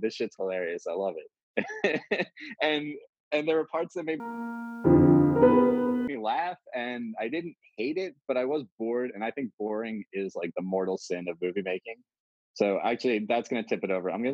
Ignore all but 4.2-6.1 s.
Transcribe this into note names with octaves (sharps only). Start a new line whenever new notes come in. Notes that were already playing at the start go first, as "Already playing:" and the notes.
Already playing: A#3 A#4
F2 D3 F3
A#4
B3 B4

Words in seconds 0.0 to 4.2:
"This shit's hilarious. I love it." and and there were parts that made